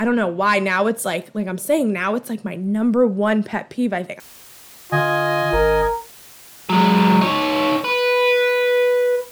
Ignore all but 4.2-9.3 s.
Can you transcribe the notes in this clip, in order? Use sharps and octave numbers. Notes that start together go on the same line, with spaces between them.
D3 F4 D#5 G#5
G#1 A#4
F#3 G#3
D#4 C#5
B4